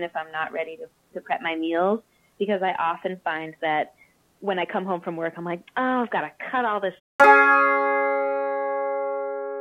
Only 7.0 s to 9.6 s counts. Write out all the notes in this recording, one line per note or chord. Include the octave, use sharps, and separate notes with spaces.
C#4 G#4